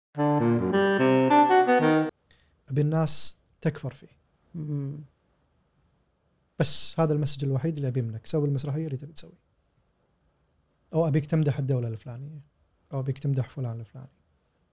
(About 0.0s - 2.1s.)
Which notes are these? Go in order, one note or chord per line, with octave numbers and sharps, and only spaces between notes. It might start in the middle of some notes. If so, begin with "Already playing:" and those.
D3
A#2
F#2
G3
C3
D4
F#4
B3
D#3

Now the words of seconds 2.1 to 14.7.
أبي الناس تكفر فيه. مم. بس هذا المسج الوحيد اللي أبي منك سوي المسرحية اللي تبي تسوي. أو أبيك تمدح الدولة الفلانية أو أبيك تمدح فلان الفلاني.